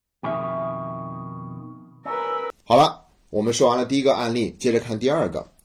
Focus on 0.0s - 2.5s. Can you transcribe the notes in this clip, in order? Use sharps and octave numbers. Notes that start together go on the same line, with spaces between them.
F2 B2 D#3 E5 G#5
C#4 A#4 B4 E6